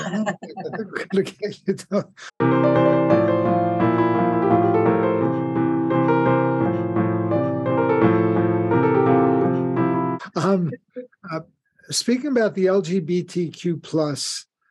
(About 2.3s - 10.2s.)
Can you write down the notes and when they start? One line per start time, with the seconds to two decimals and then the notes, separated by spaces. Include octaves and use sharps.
2.40 C3 E3 A#4
2.51 C5
2.64 D5
2.75 C3 E3 C5
2.85 D5
2.93 C5
3.10 A2 F3 D5
3.28 C5
3.45 A2 F3 F4
3.80 A#2 F3 E4
3.98 E4
4.15 A#2 F3 F4
4.32 E4
4.42 G4
4.50 A2 F3 F4
4.62 G4
4.74 A4
4.85 A2 F3 A#4
5.03 C5
5.21 C3 E3
5.56 C3 E3
5.90 C3 E3 C5
6.08 A#4
6.26 C3 E3 C5
6.61 A2
6.66 F3
6.96 A2 F3
7.31 C3 E3 D5
7.66 C3 E3 C5
7.77 A#4
7.89 A4
8.01 A2 F3
8.36 A2 F3
8.71 C3 E3 A#4
8.83 A4
8.94 G4
9.06 C3 E3 F4
9.41 C3 F3
9.76 C3 F3 E4
9.94 E4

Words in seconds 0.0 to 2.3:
I don't think we're gonna get you done.